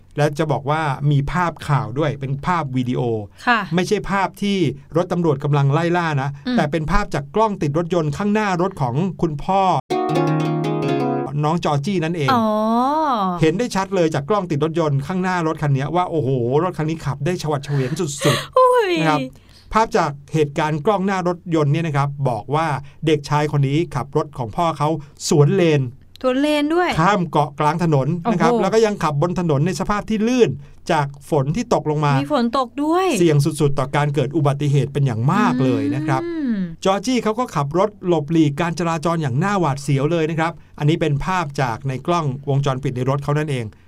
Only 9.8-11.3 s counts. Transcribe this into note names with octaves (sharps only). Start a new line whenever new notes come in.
A#3 D#4 F#4
D#3
C#4 F4
D#3
D#4
A#3
G#3 D#4
C#3
C#4 F4
B3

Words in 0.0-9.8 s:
และจะบอกว่ามีภาพข่าวด้วยเป็นภาพวิดีโอค่ะไม่ใช่ภาพที่รถตำรวจกำลังไล่ล่านะอืมแต่เป็นภาพจากกล้องติดรถยนต์ข้างหน้ารถของคุณพ่อ